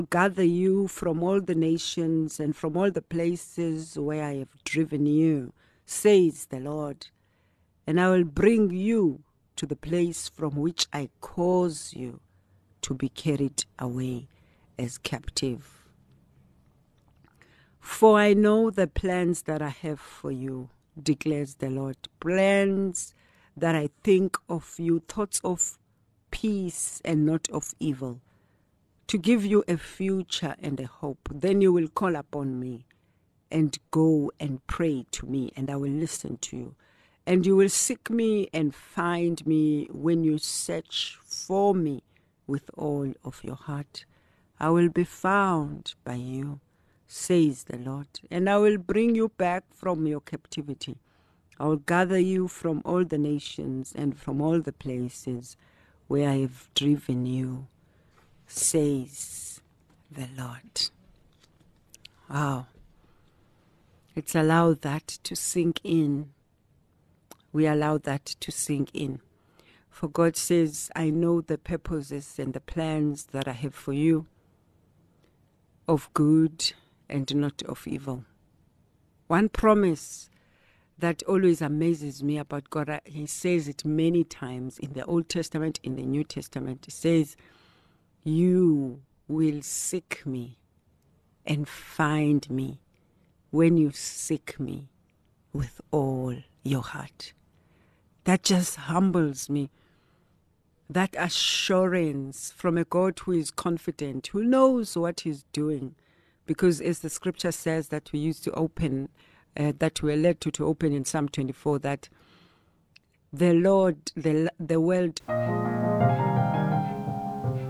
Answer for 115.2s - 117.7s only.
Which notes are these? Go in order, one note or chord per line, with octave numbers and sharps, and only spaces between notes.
A#2 D#5
F3 G#3
A#2
F3 G#3
C3 F5
G#5
D#3 G3 A#5
G#5
C3 G5
D#3 G3 G#5
C#3 G5
G#3
C#3
G#3
C3